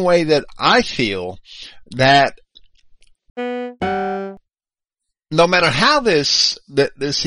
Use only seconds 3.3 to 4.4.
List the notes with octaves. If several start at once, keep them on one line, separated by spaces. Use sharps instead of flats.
B3
G3 F#5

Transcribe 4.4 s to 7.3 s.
no matter how this, this